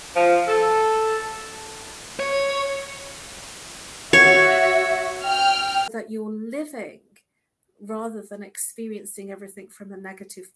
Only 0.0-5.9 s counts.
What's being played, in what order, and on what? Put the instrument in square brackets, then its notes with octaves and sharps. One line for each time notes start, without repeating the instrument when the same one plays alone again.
[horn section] F3
A4
[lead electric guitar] C#5
[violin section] F#4 E5 [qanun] C#5
[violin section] G5 F6